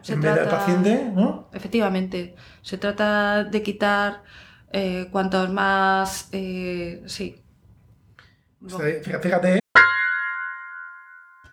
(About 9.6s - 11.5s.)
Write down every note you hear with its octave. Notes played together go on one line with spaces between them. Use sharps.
C6 F6 F#6 G#6 A#6 C7